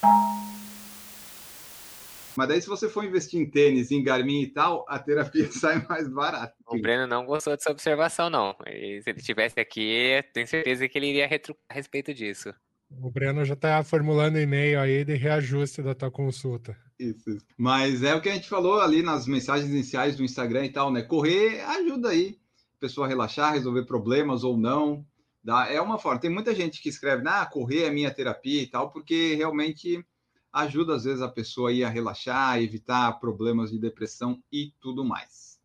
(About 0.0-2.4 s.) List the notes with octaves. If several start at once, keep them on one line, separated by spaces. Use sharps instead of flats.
G#3 G#5 A#5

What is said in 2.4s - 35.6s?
Mas daí, se você for investir em tênis, em Garmin e tal, a terapia sai mais barata. O Breno não gostou dessa observação, não. E se ele estivesse aqui, tenho certeza que ele iria retrucar a respeito disso. O Breno já está formulando e-mail aí de reajuste da tua consulta. Isso. Mas é o que a gente falou ali nas mensagens iniciais do Instagram e tal, né? Correr ajuda aí a pessoa a relaxar, resolver problemas ou não. Dá, é uma forma. Tem muita gente que escreve, ah, correr é minha terapia e tal, porque realmente ajuda às vezes a pessoa a relaxar, evitar problemas de depressão e tudo mais.